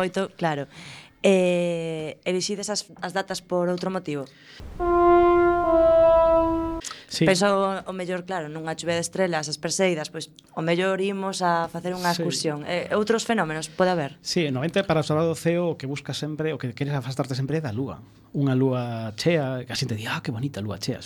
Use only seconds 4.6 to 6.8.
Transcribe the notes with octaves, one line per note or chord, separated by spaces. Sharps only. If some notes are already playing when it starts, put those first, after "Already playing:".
F4
E4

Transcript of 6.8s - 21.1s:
Sí. Penso o, o mellor, claro, nunha chuvia de estrelas, as perseidas, pois o mellor imos a facer unha excursión. Sí. Outros fenómenos pode haber. Sí, normalmente para o salado ceo o que buscas sempre, o que queres afastarte sempre é da lúa. Unha lúa chea, que a xente di, ah, que bonita lúa chea.